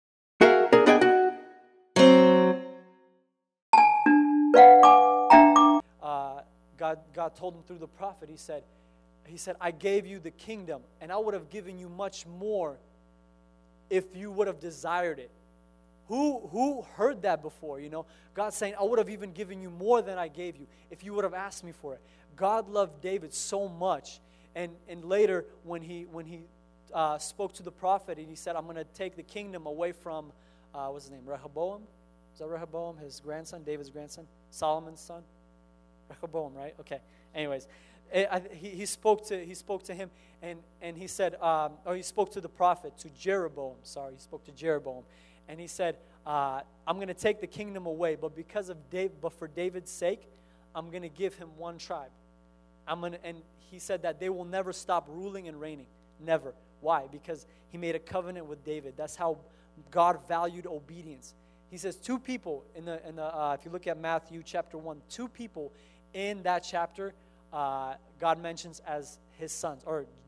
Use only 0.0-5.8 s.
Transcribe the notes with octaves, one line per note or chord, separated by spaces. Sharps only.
F#4 G#4 A#4 E5 F5
D4 G#4 A#4
B3 D4 G#4 D#5 G5 G#5
F#4
F#3 C4
G#5 A5
D4
B4 D5 F5 F#5
G#5 D6
D4 E5 G5 A#5
D6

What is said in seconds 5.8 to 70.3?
uh, God God told him through the prophet. He said, He said, I gave you the kingdom, and I would have given you much more if you would have desired it. Who who heard that before? You know, God saying, I would have even given you more than I gave you if you would have asked me for it. God loved David so much, and and later when he when he uh, spoke to the prophet and he said, I'm going to take the kingdom away from, uh, what's his name, Rehoboam? Is that Rehoboam, his grandson, David's grandson? Solomon's son? Rehoboam, right? Okay. Anyways, it, I, he, he, spoke to, he spoke to him and, and he said, um, or he spoke to the prophet, to Jeroboam. Sorry, he spoke to Jeroboam. And he said, uh, I'm going to take the kingdom away, but because of but for David's sake, I'm going to give him one tribe. I'm gonna, and he said that they will never stop ruling and reigning. Never. Why? Because he made a covenant with David. That's how God valued obedience. He says two people in the, in the uh, if you look at Matthew chapter 1, two people in that chapter uh, God mentions as his sons or